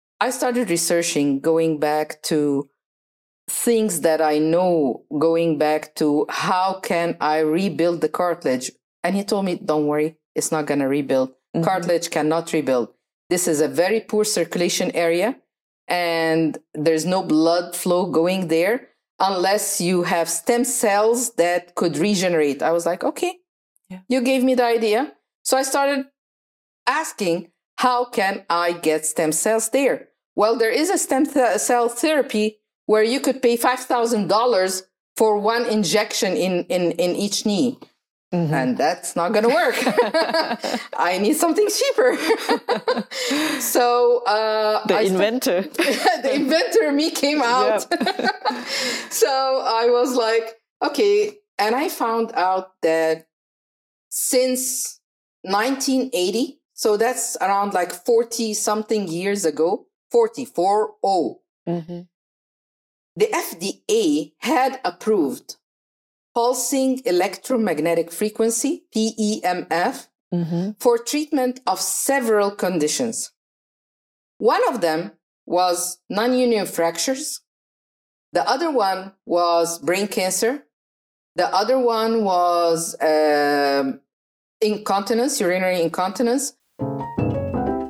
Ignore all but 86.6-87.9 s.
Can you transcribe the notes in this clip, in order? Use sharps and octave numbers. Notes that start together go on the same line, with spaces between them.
C#3 A3 A4 C5
A#5
E1 A1 C#3 A#3 D#4 E7
F#1 C#5
C#2 C4 F#5
C4 E4 G4